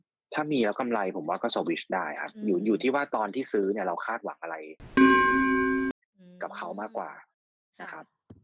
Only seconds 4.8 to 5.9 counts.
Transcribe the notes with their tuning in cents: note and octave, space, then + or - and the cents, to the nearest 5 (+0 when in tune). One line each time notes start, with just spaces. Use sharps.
C4 +25 F#4 +25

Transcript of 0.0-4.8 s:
ถ้ามีแล้วกำไรผมว่าก็สวิตช์ได้ครับอือยู่อยู่ที่มว่าตอนที่ซื้อเนี่ยเราคาดหวังอะไร